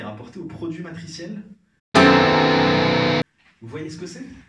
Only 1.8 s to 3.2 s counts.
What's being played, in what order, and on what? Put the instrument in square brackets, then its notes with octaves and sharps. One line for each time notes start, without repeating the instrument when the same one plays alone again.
[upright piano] F#2 [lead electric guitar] D#3 B3 [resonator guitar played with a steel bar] A3 C4 G4